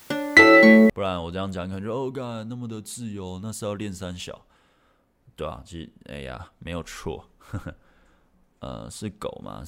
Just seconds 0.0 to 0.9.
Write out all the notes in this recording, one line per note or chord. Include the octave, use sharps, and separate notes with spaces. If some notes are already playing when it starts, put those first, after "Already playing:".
D4
F#3 E4 A4 F5 G5 E6 B6
A3 C#6